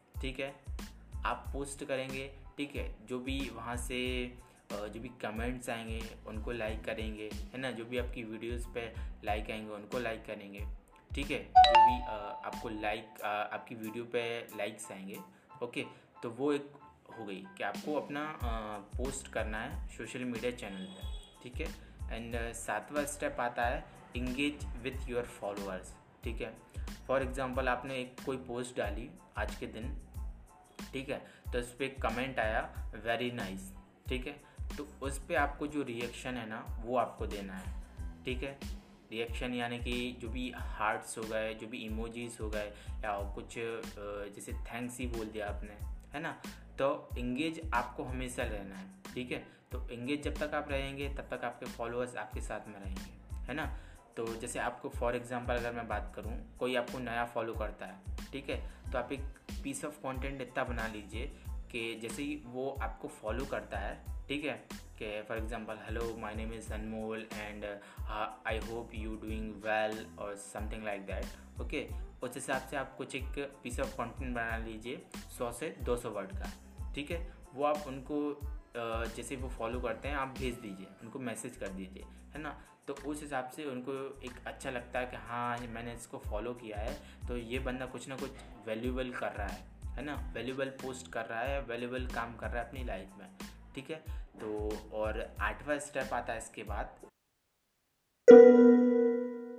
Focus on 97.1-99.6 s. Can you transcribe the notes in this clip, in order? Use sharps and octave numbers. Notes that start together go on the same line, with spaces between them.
B3 A#4 B4